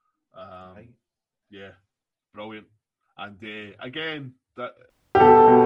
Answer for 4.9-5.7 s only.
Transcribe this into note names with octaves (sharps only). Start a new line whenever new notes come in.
G4
B2 A4
B2